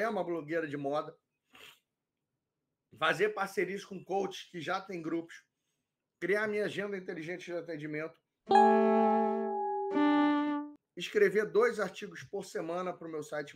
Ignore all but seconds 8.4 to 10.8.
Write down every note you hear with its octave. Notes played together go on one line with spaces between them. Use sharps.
A3 G4 G#5
D4